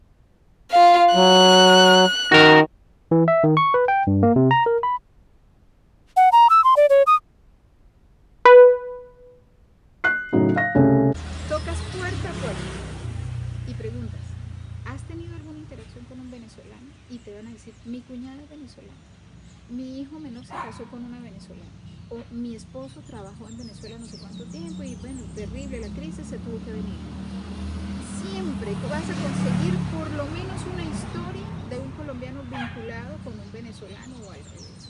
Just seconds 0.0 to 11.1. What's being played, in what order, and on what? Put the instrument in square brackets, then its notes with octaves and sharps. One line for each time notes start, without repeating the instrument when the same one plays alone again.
[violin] F4 F5
[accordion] F#3 [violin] F#6
[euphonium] D#3 [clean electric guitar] F#4 A#4
[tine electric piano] E3
E5
D#3
C#6
B4
G5
G2
A#3
C3
A#5
A#4
B5
[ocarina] F#5
A#5
E6
C6
D5
C#5
D#6
[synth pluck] B4
[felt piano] F#6 C7
A2 C#3 F#3 D#4
F5 A#6
C2 C#3 A3 C#4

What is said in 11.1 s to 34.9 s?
Tocas puerta a puerta y preguntas, ¿has tenido alguna interacción con un venezolano? Y te van a decir, mi cuñada es venezolana, mi hijo menor se casó con una venezolana, o mi esposo trabajó en Venezuela no sé cuánto tiempo y bueno, terrible la crisis, se tuvo que venir. Siempre vas a conseguir por lo menos una historia de un colombiano vinculado con un venezolano o al revés.